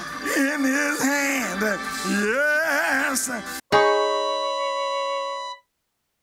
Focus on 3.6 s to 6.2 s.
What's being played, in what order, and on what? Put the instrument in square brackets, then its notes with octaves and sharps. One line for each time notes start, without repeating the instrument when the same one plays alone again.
[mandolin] D#4 C#6 [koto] G#4 [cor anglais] C#5 [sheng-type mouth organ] B5